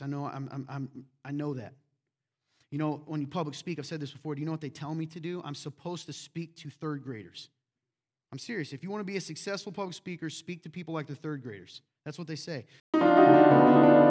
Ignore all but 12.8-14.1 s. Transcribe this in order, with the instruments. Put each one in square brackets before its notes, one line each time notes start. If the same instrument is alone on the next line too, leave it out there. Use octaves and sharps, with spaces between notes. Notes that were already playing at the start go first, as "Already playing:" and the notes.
[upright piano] D#4
F3 D4 F4
D#4 F#4
D2
D4
D2 B3
D4
D3 D#4
D4 F4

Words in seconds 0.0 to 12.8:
I know, I'm, I'm, I'm, I know that. You know, when you public speak, I've said this before, do you know what they tell me to do? I'm supposed to speak to third graders. I'm serious. If you want to be a successful public speaker, speak to people like the third graders. That's what they say.